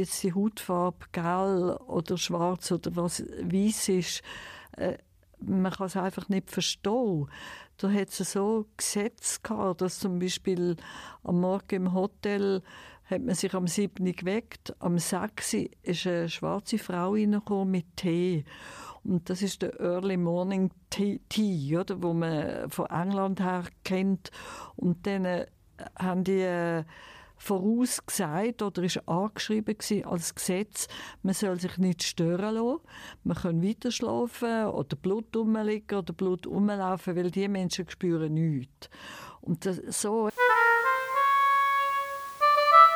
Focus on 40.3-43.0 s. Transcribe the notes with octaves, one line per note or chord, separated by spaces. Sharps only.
B4
A4
A#4
C5
C#5
D5
D5
E5